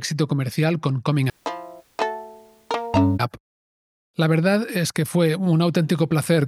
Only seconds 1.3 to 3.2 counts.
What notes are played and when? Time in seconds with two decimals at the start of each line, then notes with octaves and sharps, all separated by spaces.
1.46 F3 E4
1.99 A3 F#4 A4
2.71 A#3 A#4
2.94 G2 D3 C#4 E5 A#5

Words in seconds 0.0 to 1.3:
éxito comercial con Coming